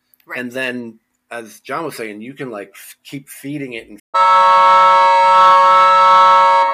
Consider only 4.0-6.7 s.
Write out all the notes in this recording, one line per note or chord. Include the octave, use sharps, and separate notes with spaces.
C#5 E5 A#5 C#6 E6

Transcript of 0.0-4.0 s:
right And then, as John was saying, you can like f- keep feeding it and